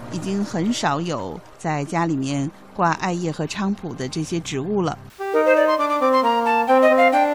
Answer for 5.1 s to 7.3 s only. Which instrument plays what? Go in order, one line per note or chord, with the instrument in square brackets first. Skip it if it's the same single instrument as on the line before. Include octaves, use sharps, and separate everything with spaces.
[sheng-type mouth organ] G4
[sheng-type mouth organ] D#4 [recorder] A#4
[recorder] C5
D5
C6
[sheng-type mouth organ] D4 [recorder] D6
[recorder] D6
[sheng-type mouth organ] C4 [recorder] D6
[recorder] C6
[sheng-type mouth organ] A#3 [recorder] A#5
[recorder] A5
[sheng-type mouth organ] C4 [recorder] G5
[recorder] D#5
[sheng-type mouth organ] C4
[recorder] F5
[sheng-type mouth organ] D4 [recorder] G5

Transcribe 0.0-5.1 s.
已经很少有在家里面挂艾叶和菖蒲的这些植物了。